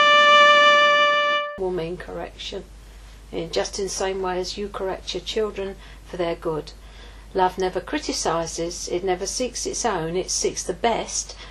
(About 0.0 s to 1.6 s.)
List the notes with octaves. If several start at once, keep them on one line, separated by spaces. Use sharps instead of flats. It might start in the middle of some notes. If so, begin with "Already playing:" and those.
Already playing: D5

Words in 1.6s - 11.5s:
will mean correction, in just in the same way as you correct your children for their good. Love never criticizes, it never seeks its own, it seeks the best